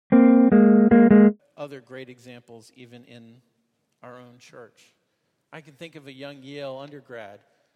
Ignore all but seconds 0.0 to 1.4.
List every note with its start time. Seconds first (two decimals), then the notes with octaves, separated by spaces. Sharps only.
0.12 A#3 C4
0.52 G#3 A#3
0.91 G#3 A#3
1.11 G#3 A#3